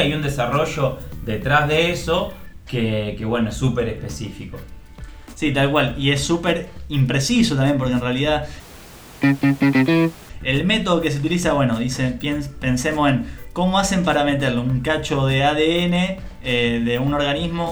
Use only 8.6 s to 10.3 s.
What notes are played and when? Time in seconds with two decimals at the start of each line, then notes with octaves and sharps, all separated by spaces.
9.23 C#3
9.43 C#3
9.62 C#3
9.75 C3
9.88 E3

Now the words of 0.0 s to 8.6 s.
y un desarrollo detrás de eso que, que, bueno, es súper específico. Sí, tal cual. Y es súper impreciso también, porque en realidad